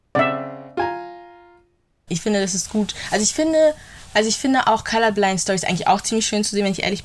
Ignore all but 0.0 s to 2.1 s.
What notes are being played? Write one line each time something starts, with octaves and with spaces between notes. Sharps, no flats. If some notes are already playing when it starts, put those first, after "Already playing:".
C#3 C4 D5 E5 F#5
F4 G#5 A#5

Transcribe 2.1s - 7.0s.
Ich finde, das ist gut. Also ich finde, also ich finde auch Colorblind Stories eigentlich auch ziemlich schön zu sehen, wenn ich ehrlich